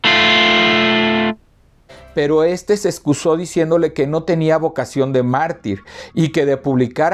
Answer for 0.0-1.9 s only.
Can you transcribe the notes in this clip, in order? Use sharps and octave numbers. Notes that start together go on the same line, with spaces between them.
A3 F4